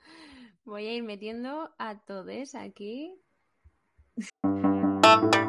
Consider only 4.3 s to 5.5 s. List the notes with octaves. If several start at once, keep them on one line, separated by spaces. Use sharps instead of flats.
G2
G2
G2
A2 A3
A2
G3